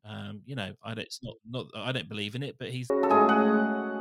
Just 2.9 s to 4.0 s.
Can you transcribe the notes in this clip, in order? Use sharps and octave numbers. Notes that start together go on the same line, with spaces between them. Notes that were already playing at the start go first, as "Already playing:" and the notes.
Already playing: C#3 F#4
A4
A2 G#3 G#4
F#5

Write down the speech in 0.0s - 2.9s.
Um, you know, I don't, it's not not I don't believe in it, but he's